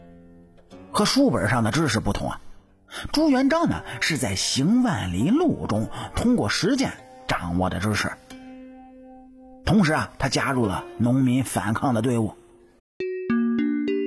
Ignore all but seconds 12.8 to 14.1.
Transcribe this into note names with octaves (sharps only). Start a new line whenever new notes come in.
F#4
A#3
D4
G4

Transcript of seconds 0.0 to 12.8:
和书本上的知识不同啊，朱元璋呢是在行万里路中通过实践掌握的知识。同时啊，他加入了农民反抗的队伍，